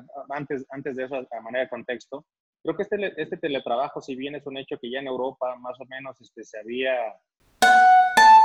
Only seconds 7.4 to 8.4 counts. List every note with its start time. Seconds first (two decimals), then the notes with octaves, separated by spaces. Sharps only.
7.62 F#5
8.17 A5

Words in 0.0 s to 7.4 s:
antes, antes de eso, a manera de contexto, creo que este, este teletrabajo, si bien es un hecho que ya en Europa más o menos este, se había